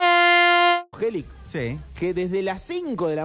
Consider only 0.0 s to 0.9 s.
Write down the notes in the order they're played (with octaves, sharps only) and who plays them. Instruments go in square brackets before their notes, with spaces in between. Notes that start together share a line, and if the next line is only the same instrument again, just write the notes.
[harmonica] F4